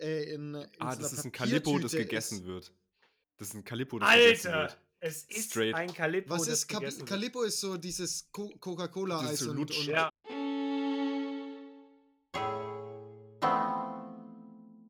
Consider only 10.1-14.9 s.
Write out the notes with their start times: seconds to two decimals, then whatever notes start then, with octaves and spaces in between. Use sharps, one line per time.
10.25 C#4 A4
12.34 A2 E4 G#4 C#5
13.42 E3 F3 A3 B3 C4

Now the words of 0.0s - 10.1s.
Äh, in, in ah, so das ist ein Calippo, das gegessen ist. wird. Das ist ein Calippo, das Alter, gegessen wird. Es ist Straight. ein Calippo. Was ist Calippo? Ist so dieses Coca-Cola-Eis so und, und, ja.